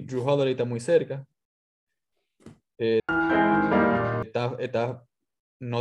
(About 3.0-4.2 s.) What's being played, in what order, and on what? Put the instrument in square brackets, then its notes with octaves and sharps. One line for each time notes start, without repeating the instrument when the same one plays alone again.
[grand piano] E3 F6
G#3 C4 E4 G6
D#3
G3 A#3 D#4
A#2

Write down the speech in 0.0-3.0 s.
Drew Holiday están muy cerca. Eh,